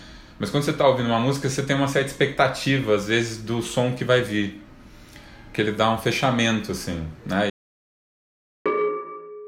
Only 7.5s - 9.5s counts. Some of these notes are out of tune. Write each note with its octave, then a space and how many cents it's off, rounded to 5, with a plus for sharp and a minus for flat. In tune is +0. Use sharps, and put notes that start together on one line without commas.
G#4 +15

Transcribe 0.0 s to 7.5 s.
Mas quando você está ouvindo uma música, você tem uma certa expectativa, às vezes, do som que vai vir. Que ele dá um fechamento, assim, né?